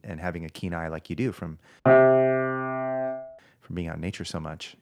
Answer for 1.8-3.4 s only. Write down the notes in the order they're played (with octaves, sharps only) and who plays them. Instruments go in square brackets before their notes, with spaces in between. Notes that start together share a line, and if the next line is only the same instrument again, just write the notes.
[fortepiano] C3